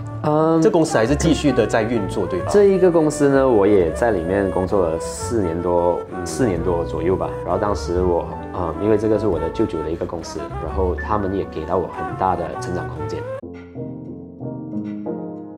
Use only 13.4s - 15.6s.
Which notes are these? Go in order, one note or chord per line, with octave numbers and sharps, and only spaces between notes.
F2
C3 D#3 A#3 D#4
F2
C3 D#3 A#3 D#4
G#2
F3 G#3 D#4 A#4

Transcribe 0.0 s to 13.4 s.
嗯，这公司还是继续的在运作，对吧？这一个公司呢，我也在里面工作了四年多，四年多左右吧。然后当时我啊，因为这个是我的舅舅的一个公司，然后他们也给到我很大的成长空间，